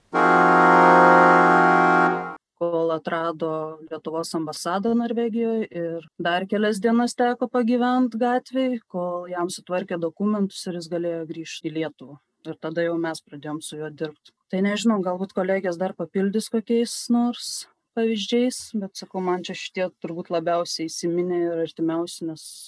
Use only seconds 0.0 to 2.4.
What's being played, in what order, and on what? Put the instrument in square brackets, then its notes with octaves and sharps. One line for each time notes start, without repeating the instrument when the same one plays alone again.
[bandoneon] F3 C4 D#4 F#4 G#4 A#4